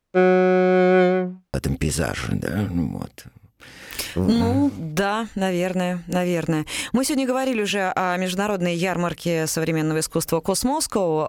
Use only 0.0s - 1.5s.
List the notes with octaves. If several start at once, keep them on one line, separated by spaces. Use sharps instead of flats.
F#3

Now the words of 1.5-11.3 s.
этом пейзаже, да, вот. Ну, да, наверное, наверное. Мы сегодня говорили уже о международной ярмарке современного искусства Космоскоу.